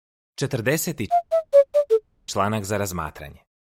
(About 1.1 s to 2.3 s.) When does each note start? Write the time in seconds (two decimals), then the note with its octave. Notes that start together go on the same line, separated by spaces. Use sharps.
1.11 F5
1.32 E5
1.53 C#5
1.74 D5
1.90 A4